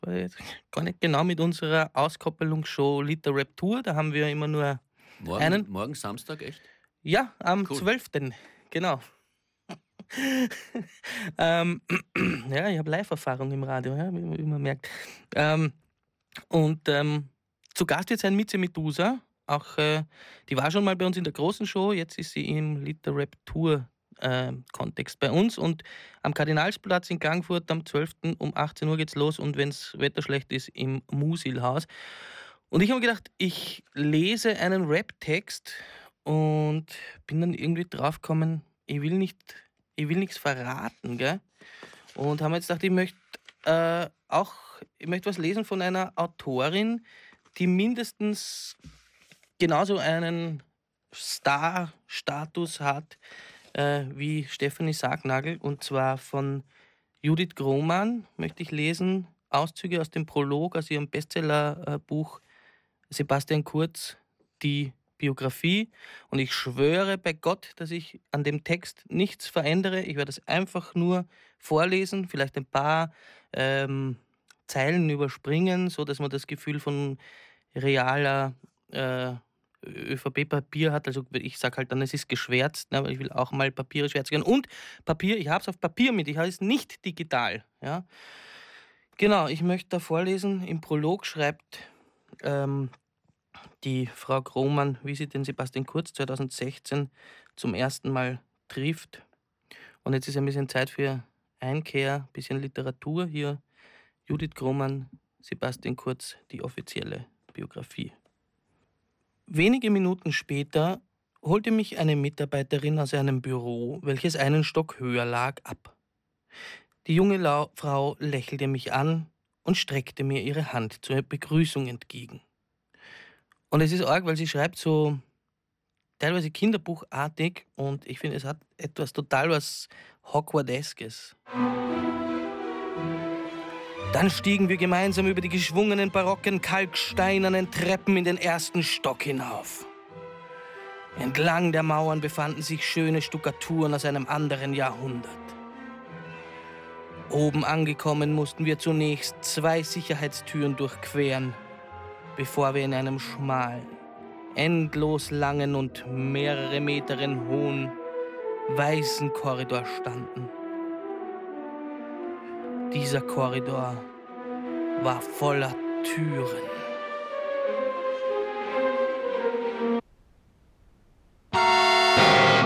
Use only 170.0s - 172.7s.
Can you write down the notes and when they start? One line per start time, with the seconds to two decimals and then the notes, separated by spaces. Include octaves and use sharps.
171.55 A3 F#4 F5 A#5
172.18 A#2 G4 C5 A#5